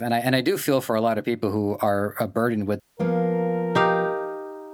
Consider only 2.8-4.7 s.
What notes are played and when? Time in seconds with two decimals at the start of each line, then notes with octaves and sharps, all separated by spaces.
2.99 F3 A#3 B3 A#4
3.75 D#4 G4 F5